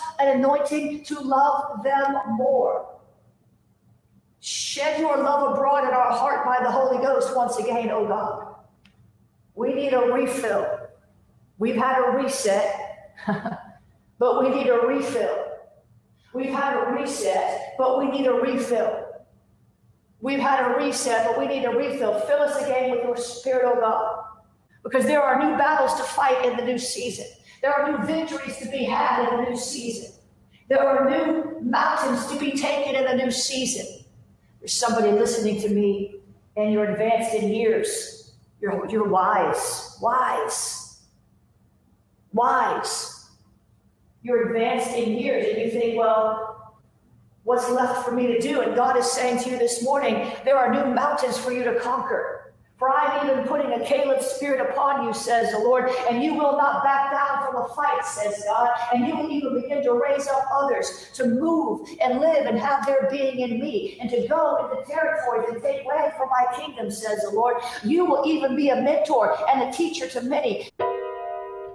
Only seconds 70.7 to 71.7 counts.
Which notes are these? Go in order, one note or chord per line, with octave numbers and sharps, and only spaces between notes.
G4 A#4 B4 D#5 F5 B5